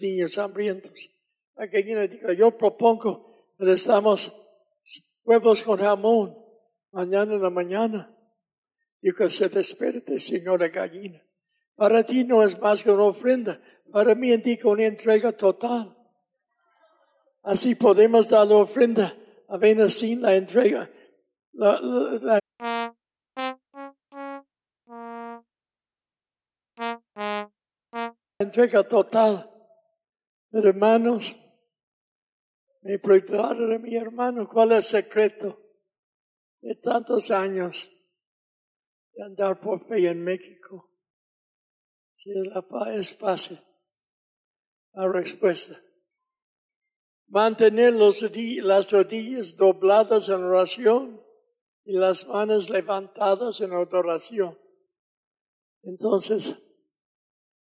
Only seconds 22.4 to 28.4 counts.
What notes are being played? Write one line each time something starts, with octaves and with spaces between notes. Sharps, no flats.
A#3
C4
C#4
C#4
A#3
A#3
G#3
A#3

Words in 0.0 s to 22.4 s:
niños hambrientos. La gallina dijo, yo propongo que les damos huevos con jamón mañana en la mañana. Dijo, se despierte, señora gallina. Para ti no es más que una ofrenda. Para mí indica una entrega total. Así podemos dar la ofrenda apenas sin la entrega, la, la- la